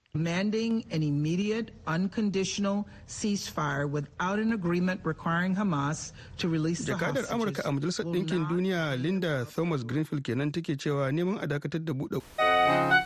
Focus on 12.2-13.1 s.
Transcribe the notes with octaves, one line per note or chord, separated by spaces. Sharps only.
F2 D#5 F#5
C#3 F3 C4 D#4
F#5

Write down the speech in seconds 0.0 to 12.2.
demanding an immediate, unconditional ceasefire without an agreement requiring Hamas to release the Jakadar Amurka a Majalisar Ɗinkin Duniya Linda Thomas Greenfield kenan take cewa neman a dakatar da buɗe